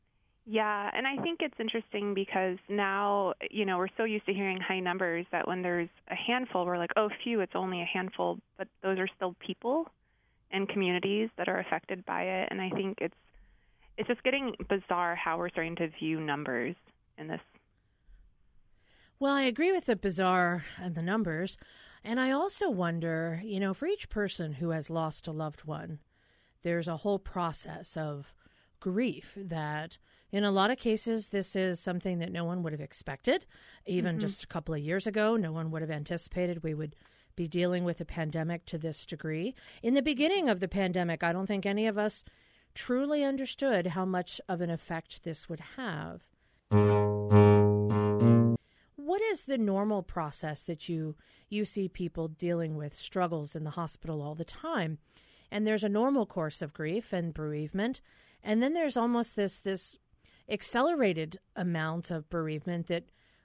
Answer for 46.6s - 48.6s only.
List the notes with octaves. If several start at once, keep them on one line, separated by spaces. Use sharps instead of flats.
G#2
G#2
G#2
A#2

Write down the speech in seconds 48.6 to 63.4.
What is the normal process that you you see people dealing with struggles in the hospital all the time? And there's a normal course of grief and bereavement and then there's almost this this accelerated amount of bereavement that